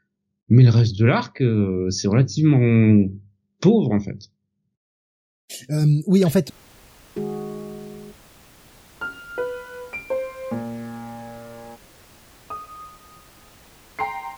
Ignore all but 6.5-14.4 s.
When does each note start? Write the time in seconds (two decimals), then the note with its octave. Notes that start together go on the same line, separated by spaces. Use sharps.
7.16 D#3 G#3 F#4 G#4
9.01 F6
9.38 B4
9.93 D7
10.10 C5
10.51 A#2
12.50 D#6
13.99 G5 A#5 C6 C7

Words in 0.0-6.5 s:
Mais le reste de l'arc euh, c'est relativement pauvre en fait. Euh, oui, en fait.